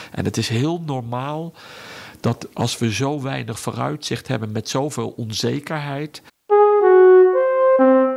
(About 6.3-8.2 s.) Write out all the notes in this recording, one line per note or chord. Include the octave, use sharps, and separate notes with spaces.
G#4
F#4
C5
C4